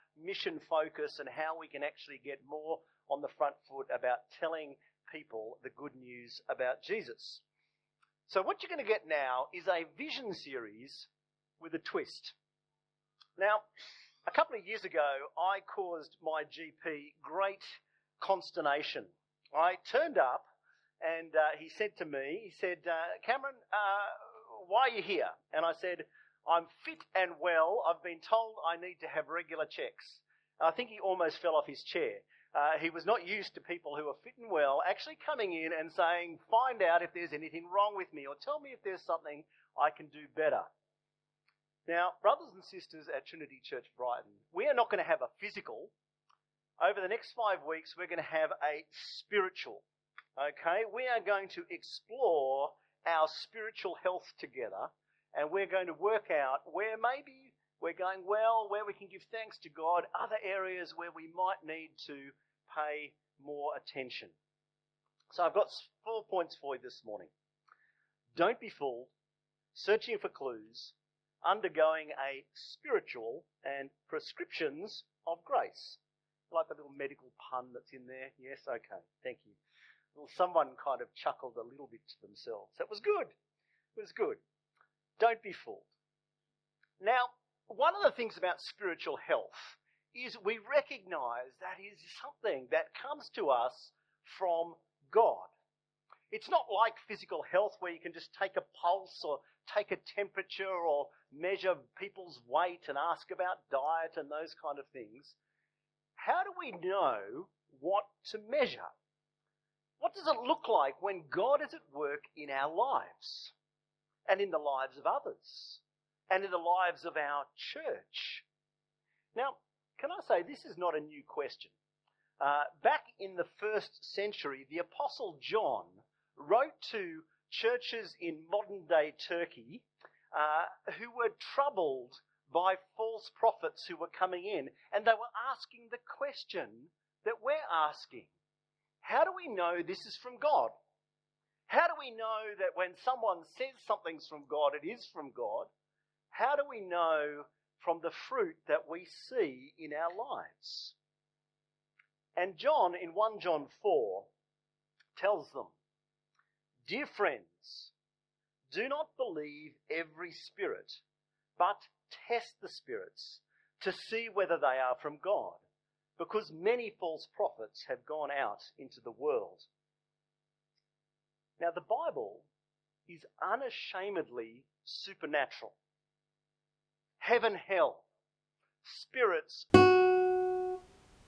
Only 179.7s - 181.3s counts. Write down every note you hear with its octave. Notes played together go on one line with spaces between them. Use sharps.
F#4